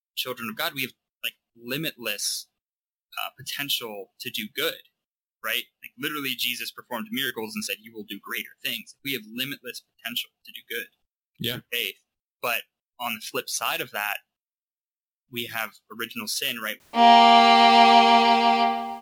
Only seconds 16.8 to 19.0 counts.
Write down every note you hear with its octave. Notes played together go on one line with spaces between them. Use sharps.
A#3 G4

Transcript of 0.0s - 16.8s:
children of God, we have like limitless uh, potential to do good, right? Like literally, Jesus performed miracles and said, "You will do greater things." We have limitless potential to do good. Yeah, faith. But on the flip side of that, we have original sin, right?